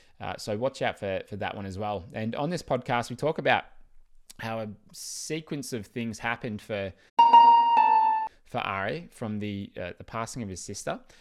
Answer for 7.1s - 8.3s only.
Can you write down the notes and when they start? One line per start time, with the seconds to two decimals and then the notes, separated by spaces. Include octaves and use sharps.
7.19 A#5
7.33 A#5
7.77 A5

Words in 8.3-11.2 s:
for Ari from the uh, the passing of his sister